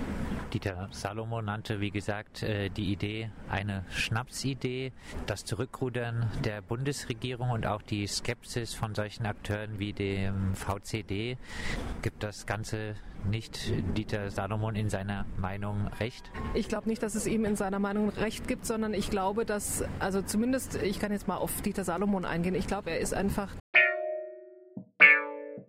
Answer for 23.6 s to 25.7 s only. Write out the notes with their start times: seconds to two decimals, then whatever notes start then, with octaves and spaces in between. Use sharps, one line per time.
23.74 F4 F#4 D5 D#5 F5 F#5
25.00 D4 A4 B4 C#5 D5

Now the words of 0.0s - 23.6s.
Dieter Salomo nannte, wie gesagt, äh, die Idee eine Schnapsidee. Das Zurückrudern der Bundesregierung und auch die Skepsis von solchen Akteuren wie dem VCD gibt das Ganze nicht Dieter Salomon in seiner Meinung recht? Ich glaube nicht, dass es ihm in seiner Meinung recht gibt, sondern ich glaube, dass, also zumindest, ich kann jetzt mal auf Dieter Salomon eingehen, ich glaube, er ist einfach